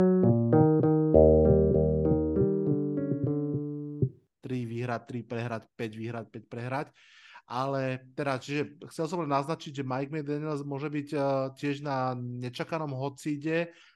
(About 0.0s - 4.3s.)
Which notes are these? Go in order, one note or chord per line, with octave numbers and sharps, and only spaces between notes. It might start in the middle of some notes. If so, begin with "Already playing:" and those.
Already playing: F#3
A#2
D#3
D#3
D#2
G3
D#2
D#3
G3
D3
C#4
D3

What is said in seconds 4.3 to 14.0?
3 vyhrať, 3 prehrať, 5 vyhrať, 5 prehrať. Ale teda, čiže chcel som len naznačiť, že Mike McDaniels môže byť uh, tiež na nečakanom hocíde.